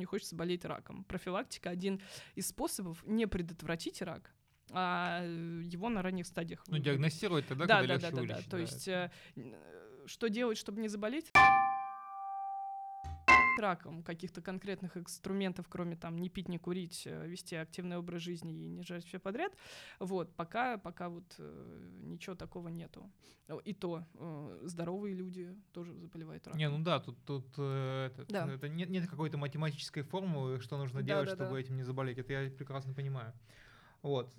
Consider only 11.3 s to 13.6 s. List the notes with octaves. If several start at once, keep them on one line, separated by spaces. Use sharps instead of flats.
G5 C6 D6 A6 D7
C6 B6 C7 E7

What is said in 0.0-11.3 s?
не хочется болеть раком. Профилактика один из способов не предотвратить рак, а э, его на ранних стадиях. Ну, диагностировать тогда, да, когда да, легче да, да, да. вылечить. То да, есть, э, э, что делать, чтобы не заболеть